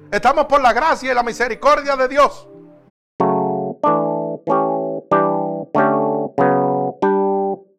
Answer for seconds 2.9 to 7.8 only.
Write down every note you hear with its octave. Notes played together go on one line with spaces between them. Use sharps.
C#3 F#3 A3
E3 A3 D4
E3 A3 C#4 G4
E3 G3 D4 G4
D3 A3 C#4 G4
C#3 F#3 B3
G3 D4 G4